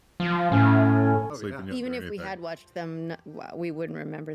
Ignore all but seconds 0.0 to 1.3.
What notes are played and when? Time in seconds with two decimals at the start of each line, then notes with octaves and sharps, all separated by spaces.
0.20 F3
0.52 A2 C#4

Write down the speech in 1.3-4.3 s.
Oh, sleeping. yeah. Even or if we had watched them, we wouldn't remember